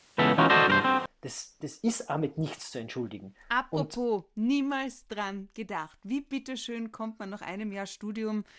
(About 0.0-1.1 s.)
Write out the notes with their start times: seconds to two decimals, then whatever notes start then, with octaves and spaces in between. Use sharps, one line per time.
0.18 C#2 E3 B3 A4 B5
0.38 E3 C#4 D#4 F4 F#4
0.50 F#4 A4 C5 D5 D#5
0.68 G2 A#4 C5
0.85 C4